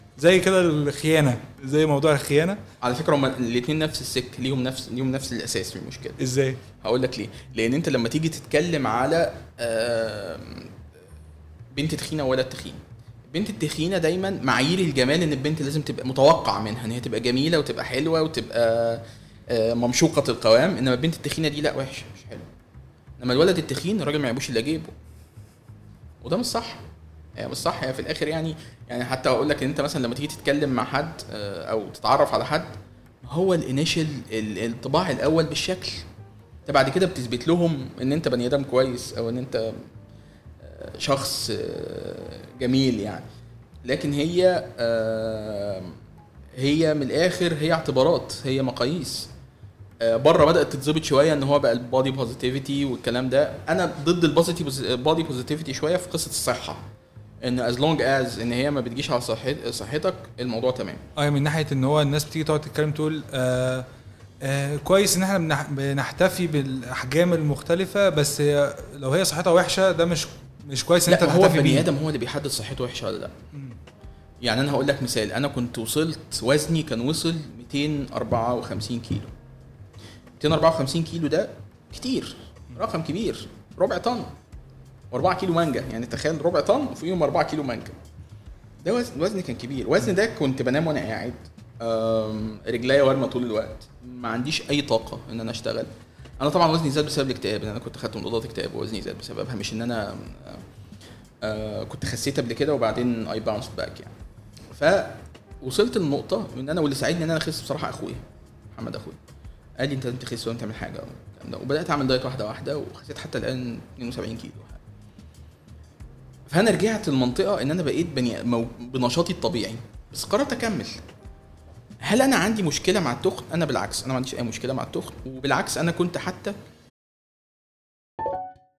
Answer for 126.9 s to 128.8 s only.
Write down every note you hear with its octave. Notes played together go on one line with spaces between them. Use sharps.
A5
C#5
F#5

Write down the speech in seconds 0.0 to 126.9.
زي كده الخيانة زي موضوع الخيانة. على فكرة هما الاثنين نفس السك ليهم نفس ليهم نفس الأساس في المشكلة. إزاي؟ هقول لك ليه. لأن أنت لما تيجي تتكلم على آم، بنت تخينة وولد تخين البنت التخينة دايما معايير الجمال إن البنت لازم تبقى متوقع منها إن هي تبقى جميلة وتبقى حلوة وتبقى آه، ممشوقة القوام. إنما البنت التخينة دي لا وحشة مش حلوة. إنما الولد التخين الراجل ما يعيبوش إلا جيبه. وده مش صح. هي مش صح. هي في الآخر يعني يعني حتى أقول لك إن أنت مثلا لما تيجي تتكلم مع حد آه، أو تتعرف على حد هو الإنيشال الطباع الأول بالشكل. أنت بعد كده بتثبت لهم إن أنت بني آدم كويس أو إن أنت شخص آه، جميل يعني. لكن هي آه، هي من الآخر هي اعتبارات هي مقاييس. آه، بره بدأت تتظبط شوية إن هو بقى ال body positivity والكلام ده. أنا ضد ال body positivity شوية في قصة الصحة. إن as long as إن هي ما بتجيش على صحت صحتك الموضوع تمام. آه من ناحية إن هو الناس بتيجي تقعد تتكلم تقول آه آه كويس إن إحنا بنح- بنحتفي بالأحجام المختلفة بس لو هي صحتها وحشة ده مش مش كويس إن أنت لا هو البني آدم هو اللي بيحدد صحته وحشه ولا لا. يعني أنا هقول لك مثال أنا كنت وصلت وزني كان وصل 254 كيلو. 254 كيلو ده كتير رقم كبير ربع طن. و4 كيلو مانجا يعني تخيل ربع طن وفيهم 4 كيلو مانجا. ده وزن وزني كان كبير. وزن ده كنت بنام وأنا قاعد رجليا وارمة طول الوقت. ما عنديش أي طاقة إن أنا أشتغل. أنا طبعا وزني زاد بسبب الاكتئاب لأن أنا كنت خدت مضادات اكتئاب ووزني زاد بسببها مش إن أنا آه كنت خسيت قبل كده وبعدين I bounced back يعني فوصلت للنقطه إن أنا واللي ساعدني إن أنا أخس بصراحة أخويا محمد أخويا قال لي أنت انت تخس وانت تعمل حاجة. وبدأت أعمل diet واحدة واحدة وخسيت حتى الآن 72 كيلو فأنا رجعت للمنطقة إن أنا بقيت بني. بنشاطي الطبيعي بس قررت أكمل هل أنا عندي مشكلة مع التخن؟ أنا بالعكس أنا ما عنديش أي مشكلة مع التخن. وبالعكس أنا كنت حتى